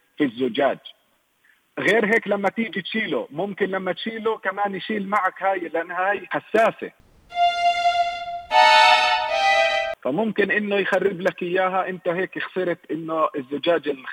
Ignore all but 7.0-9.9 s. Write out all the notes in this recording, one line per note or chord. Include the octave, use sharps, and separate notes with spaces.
F5
D#5 F#5 A5 A#5 E6
D#5 E5 G5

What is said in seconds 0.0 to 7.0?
في الزجاج. غير هيك لما تيجي تشيله ممكن لما تشيله كمان يشيل معك هاي لانها هاي حساسة.